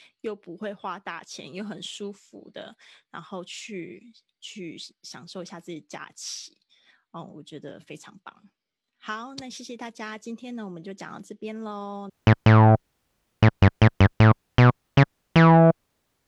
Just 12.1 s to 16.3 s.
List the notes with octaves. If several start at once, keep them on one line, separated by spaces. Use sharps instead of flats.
A2
A2
A2
G2
A2
G2
A2
B2
C#3
E3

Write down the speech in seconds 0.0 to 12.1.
又不会花大钱，又很舒服的，然后去去享受一下自己假期。哦，我觉得非常棒。好，那谢谢大家，今天呢我们就讲到这边喽。